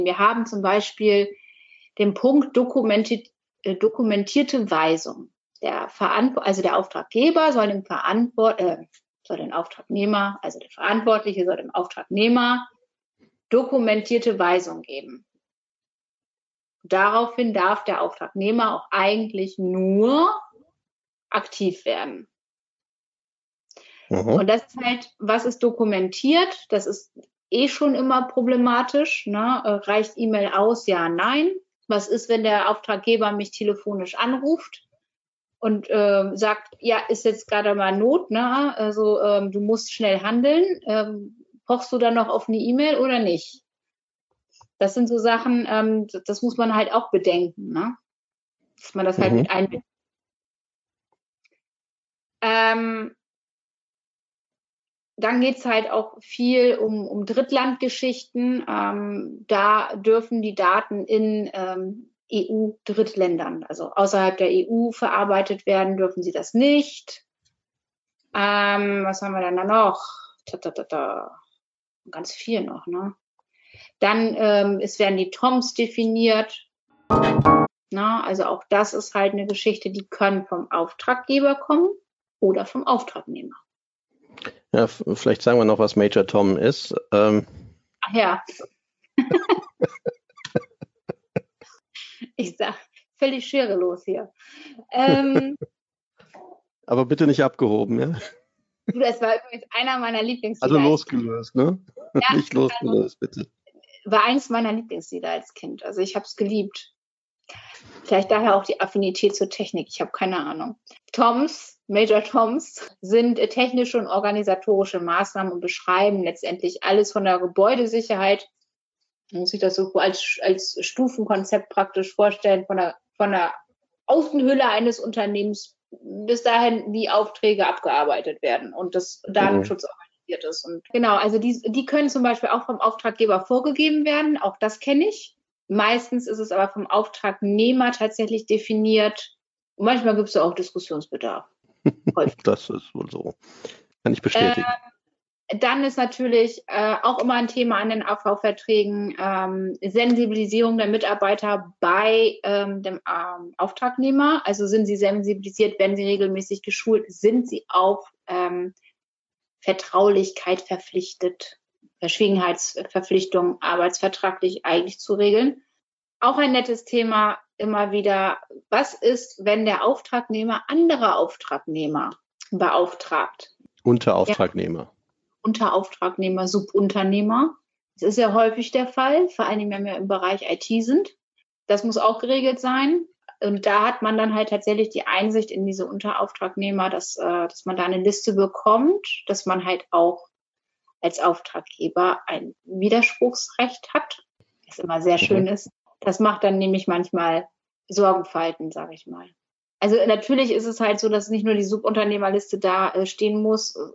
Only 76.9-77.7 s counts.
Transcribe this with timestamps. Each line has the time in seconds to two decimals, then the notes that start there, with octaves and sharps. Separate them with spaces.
77.10 C3 D#3 A3 D#6
77.45 D#3 A#3 C#4 C#6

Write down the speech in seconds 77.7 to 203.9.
Na, also auch das ist halt eine Geschichte, die können vom Auftraggeber kommen oder vom Auftragnehmer. Ja, vielleicht sagen wir noch, was Major Tom ist. Ähm. Ach ja. ich sag, völlig schwerelos hier. Ähm, Aber bitte nicht abgehoben, ja? Das war übrigens einer meiner Lieblingslieder. Also losgelöst, ne? Ja, nicht losgelöst, bitte. War eins meiner Lieblingslieder als Kind. Also ich habe es geliebt. Vielleicht daher auch die Affinität zur Technik. Ich habe keine Ahnung. Toms Major Toms sind technische und organisatorische Maßnahmen und beschreiben letztendlich alles von der Gebäudesicherheit. Man muss sich das so als, als Stufenkonzept praktisch vorstellen, von der, von der Außenhülle eines Unternehmens bis dahin, wie Aufträge abgearbeitet werden und das Datenschutz mhm. organisiert ist. Und genau, also die, die können zum Beispiel auch vom Auftraggeber vorgegeben werden. Auch das kenne ich. Meistens ist es aber vom Auftragnehmer tatsächlich definiert. manchmal gibt es ja auch Diskussionsbedarf. das ist wohl so. Kann ich bestätigen. Äh, dann ist natürlich äh, auch immer ein Thema an den AV-Verträgen ähm, Sensibilisierung der Mitarbeiter bei ähm, dem ähm, Auftragnehmer. Also sind sie sensibilisiert, werden sie regelmäßig geschult, sind sie auf ähm, Vertraulichkeit verpflichtet, Verschwiegenheitsverpflichtung arbeitsvertraglich eigentlich zu regeln. Auch ein nettes Thema immer wieder, was ist, wenn der Auftragnehmer andere Auftragnehmer beauftragt? Unterauftragnehmer. Ja. Unterauftragnehmer, Subunternehmer. Das ist ja häufig der Fall, vor allem wenn wir im Bereich IT sind. Das muss auch geregelt sein. Und da hat man dann halt tatsächlich die Einsicht in diese Unterauftragnehmer, dass, äh, dass man da eine Liste bekommt, dass man halt auch als Auftraggeber ein Widerspruchsrecht hat, was immer sehr schön mhm. ist. Das macht dann nämlich manchmal Sorgenfalten, sage ich mal. Also natürlich ist es halt so, dass nicht nur die Subunternehmerliste da äh, stehen muss.